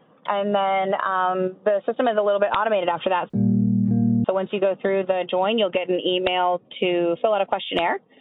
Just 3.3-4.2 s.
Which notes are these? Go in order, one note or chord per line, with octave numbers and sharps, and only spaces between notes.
A#2 G3 A#3
A#2 G3 A#3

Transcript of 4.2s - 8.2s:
So once you go through the join, you'll get an email to fill out a questionnaire